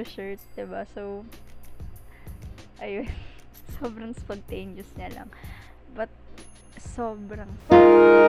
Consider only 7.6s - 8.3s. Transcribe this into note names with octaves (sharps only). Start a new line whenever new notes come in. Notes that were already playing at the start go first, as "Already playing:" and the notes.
G#3 D#4 F4 A#4